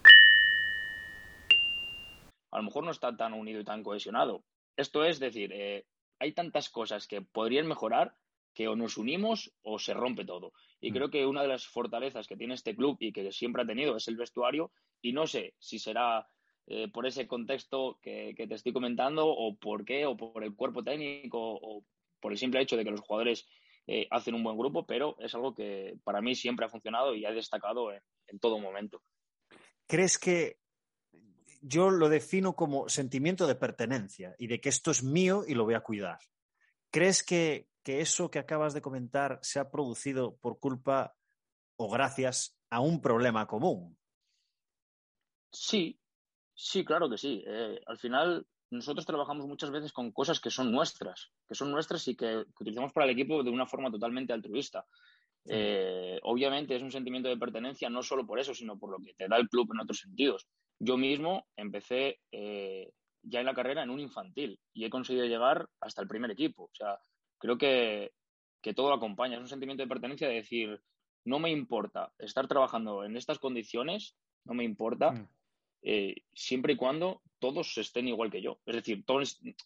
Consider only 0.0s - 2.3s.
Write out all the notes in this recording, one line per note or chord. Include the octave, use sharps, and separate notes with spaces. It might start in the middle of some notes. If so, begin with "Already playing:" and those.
A6 A#6 F#7
F7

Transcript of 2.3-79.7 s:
a lo mejor no está tan unido y tan cohesionado. Esto es decir, eh, hay tantas cosas que podrían mejorar que o nos unimos o se rompe todo. Y mm. creo que una de las fortalezas que tiene este club y que siempre ha tenido es el vestuario y no sé si será eh, por ese contexto que, te estoy comentando o por qué o por el cuerpo técnico o por el simple hecho de que los jugadores eh, hacen un buen grupo, pero es algo que para mí siempre ha funcionado y ha destacado en todo momento. ¿Crees que yo lo defino como sentimiento de pertenencia y de que esto es mío y lo voy a cuidar. ¿Crees que, eso que acabas de comentar se ha producido por culpa o gracias a un problema común? Sí, sí, claro que sí. Eh, al final, nosotros trabajamos muchas veces con cosas que son nuestras, que son nuestras y que, utilizamos para el equipo de una forma totalmente altruista. Eh, obviamente es un sentimiento de pertenencia no solo por eso, sino por lo que te da el club en otros sentidos. Yo mismo empecé eh, ya en la carrera en un infantil y he conseguido llegar hasta el primer equipo. O sea, creo que, todo lo acompaña. Es un sentimiento de pertenencia de decir, no me importa estar trabajando en estas condiciones, no me importa, mm. eh, siempre y cuando todos estén igual que yo. Es decir, todos,